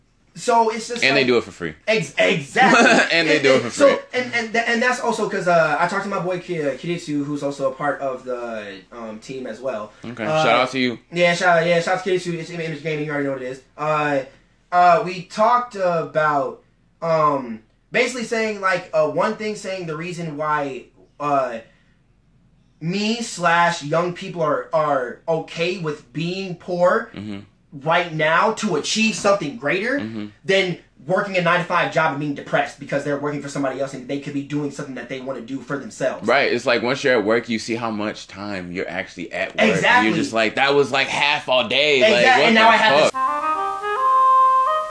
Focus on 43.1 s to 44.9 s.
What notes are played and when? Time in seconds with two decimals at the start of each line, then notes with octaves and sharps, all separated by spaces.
43.15 C4
43.28 D4
43.41 D#4
43.56 G4
43.82 G#4
43.97 C5
44.67 D#5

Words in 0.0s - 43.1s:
so it's just Mm-hmm. and like, they do it for free. Ex- exactly. And they do it for So, free. and and th- and that's also because uh, I talked to my boy uh, Kiritsu, who's also a part of the um, team as well. Okay. Uh, Shout out to you. yeah, shout out, yeah, shout out to Kiritsu. It's Image Gaming. You already know what it is. Uh, uh, we talked about um, basically saying like uh, one thing, saying the reason why uh, me slash young people are are okay with being poor Mm-hmm. Right now to achieve something greater Mm-hmm. than working a nine to five job and being depressed because they're working for somebody else and they could be doing something that they want to do for themselves. Right. It's like once you're at work, you see how much time you're actually at work. Exactly. You're just like that was like half all day. Exactly. Like, and now I have fuck?